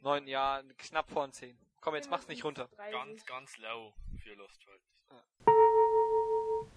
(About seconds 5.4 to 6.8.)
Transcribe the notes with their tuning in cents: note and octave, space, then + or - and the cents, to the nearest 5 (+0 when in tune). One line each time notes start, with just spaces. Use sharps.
A4 +0 A#5 +0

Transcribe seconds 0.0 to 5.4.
9, ja, knapp vor 10. Komm, jetzt mach's nicht runter. 30. Ganz, ganz low für Lost World.